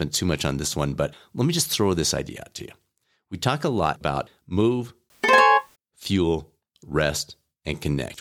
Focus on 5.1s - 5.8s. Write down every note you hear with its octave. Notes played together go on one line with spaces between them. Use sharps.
A4 C5 C#5 G#5